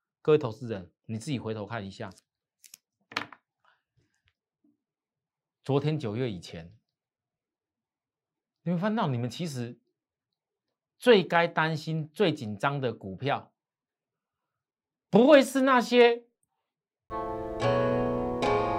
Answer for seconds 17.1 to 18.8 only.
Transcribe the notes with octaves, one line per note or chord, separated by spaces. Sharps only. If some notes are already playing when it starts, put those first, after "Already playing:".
Already playing: A2 F3 A3
E2 B2 F#3
A2 F3 G#3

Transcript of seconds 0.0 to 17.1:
各位投资人，你自己回头看一下，昨天九月以前，你会发现到你们其实最该担心、最紧张的股票。不会是那些